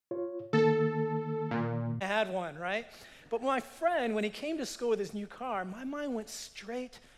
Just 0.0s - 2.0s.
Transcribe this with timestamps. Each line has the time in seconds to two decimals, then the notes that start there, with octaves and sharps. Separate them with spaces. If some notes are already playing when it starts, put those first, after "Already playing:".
0.11 F4 C#5
0.53 D#3 A#3 A4 A6
1.51 A#2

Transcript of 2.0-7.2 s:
had one, right? But my friend, when he came to school with his new car, my mind went straight